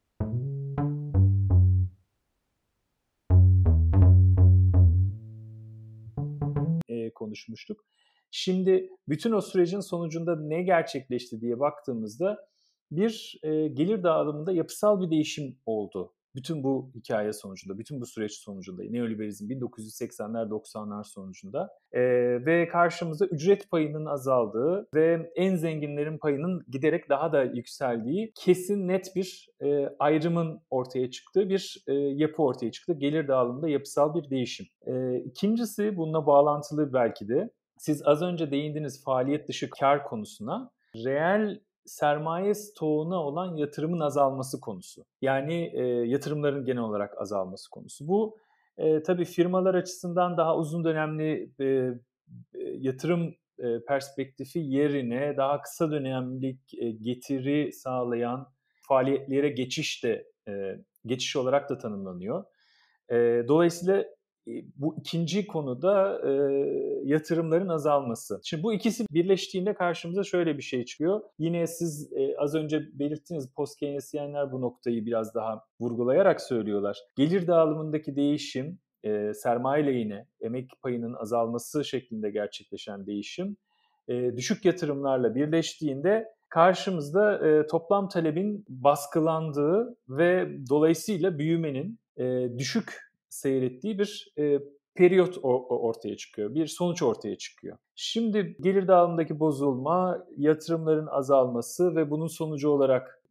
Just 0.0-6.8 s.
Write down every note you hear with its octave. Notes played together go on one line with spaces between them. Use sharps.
A2
B2
C#3
D3
G2
F#2
F#2
E2
G2
F#2
F#2
F#2
E2
F#2
G2
A2
D3
D3
D3
E3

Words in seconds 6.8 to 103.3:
e, konuşmuştuk. Şimdi bütün o sürecin sonucunda ne gerçekleşti diye baktığımızda bir e, gelir dağılımında yapısal bir değişim oldu bütün bu hikaye sonucunda, bütün bu süreç sonucunda, neoliberalizm 1980'ler 90'lar sonucunda e, ve karşımızda ücret payının azaldığı ve en zenginlerin payının giderek daha da yükseldiği kesin net bir e, ayrımın ortaya çıktığı bir e, yapı ortaya çıktı. Gelir dağılımında yapısal bir değişim. E, ikincisi bununla bağlantılı belki de siz az önce değindiniz faaliyet dışı kar konusuna. Reel sermaye stoğuna olan yatırımın azalması konusu. Yani e, yatırımların genel olarak azalması konusu. Bu e, tabii firmalar açısından daha uzun dönemli e, e, yatırım e, perspektifi yerine daha kısa dönemlik e, getiri sağlayan faaliyetlere geçiş de e, geçiş olarak da tanımlanıyor. E, dolayısıyla bu ikinci konuda e, yatırımların azalması. Şimdi bu ikisi birleştiğinde karşımıza şöyle bir şey çıkıyor. Yine siz e, az önce belirttiniz post Keynesyenler bu noktayı biraz daha vurgulayarak söylüyorlar. Gelir dağılımındaki değişim, e, sermaye lehine, emek payının azalması şeklinde gerçekleşen değişim e, düşük yatırımlarla birleştiğinde karşımızda e, toplam talebin baskılandığı ve dolayısıyla büyümenin e, düşük seyrettiği bir e, periyot ortaya çıkıyor, bir sonuç ortaya çıkıyor. Şimdi gelir dağılımındaki bozulma, yatırımların azalması ve bunun sonucu olarak